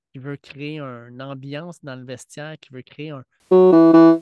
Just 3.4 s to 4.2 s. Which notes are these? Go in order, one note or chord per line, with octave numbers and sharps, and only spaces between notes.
F#3
E3
E3